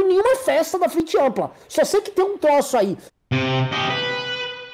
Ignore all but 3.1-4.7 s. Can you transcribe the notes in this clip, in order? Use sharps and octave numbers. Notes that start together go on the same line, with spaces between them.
C3
G4 D#5
B4